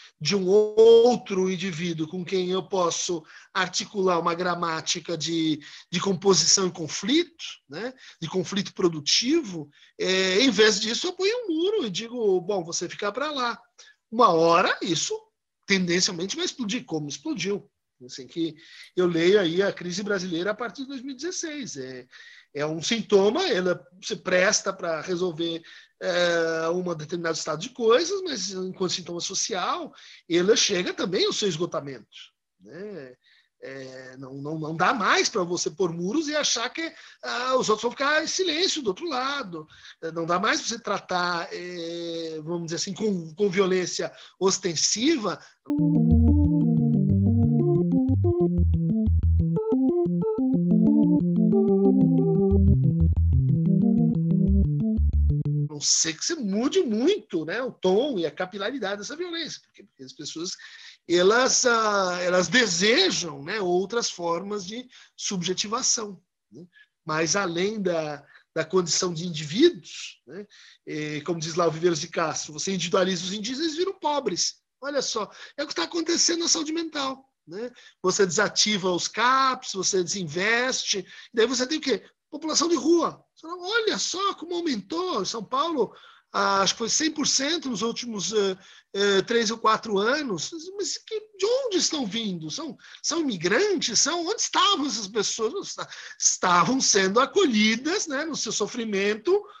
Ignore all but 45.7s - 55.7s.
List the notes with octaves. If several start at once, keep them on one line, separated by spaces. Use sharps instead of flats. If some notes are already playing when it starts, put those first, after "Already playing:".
Already playing: D4
E3
A#3
E2
D4
E3
A#3
D3
G3
G2
A#3
D3
F4
F3
C4
G2
F4
F3
E2
E3
A3
E2
E2
E3
A4
C4
F4
F3
A4
C4
F3
A3
D4
F3
F3
A3
G4
G3
C4
E3
G4
G3
E2
C3
E3
E2
E2
C3
E3
G3
A#3
E3
E3
G3
D2
D3
A3
D2
D2
D3
D3